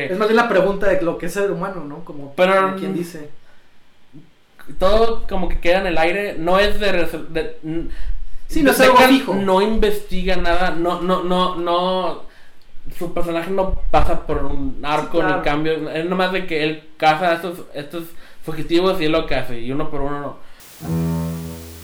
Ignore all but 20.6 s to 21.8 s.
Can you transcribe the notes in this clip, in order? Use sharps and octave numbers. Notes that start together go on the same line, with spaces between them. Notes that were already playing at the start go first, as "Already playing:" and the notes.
E2